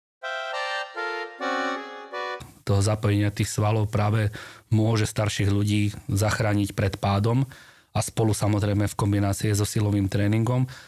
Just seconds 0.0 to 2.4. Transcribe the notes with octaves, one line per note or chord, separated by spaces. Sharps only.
C5 E5 F5 G5
C5 D5 G5 A5 A#5
F4 A4 A#4 F5
C4 C#4 F#4 D5 F#5
G#4
F#4 B4 D5